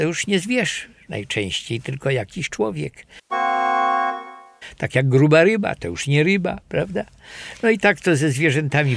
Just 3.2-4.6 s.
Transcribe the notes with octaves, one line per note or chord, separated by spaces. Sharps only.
A#3 C4 F#4 C#6